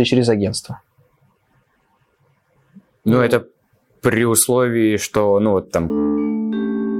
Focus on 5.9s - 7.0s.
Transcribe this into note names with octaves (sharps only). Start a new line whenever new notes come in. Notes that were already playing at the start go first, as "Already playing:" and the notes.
Already playing: A3 D4 A4
A3
C#4 G4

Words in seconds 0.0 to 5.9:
через агентство. Ну, это при условии, что, ну, вот там,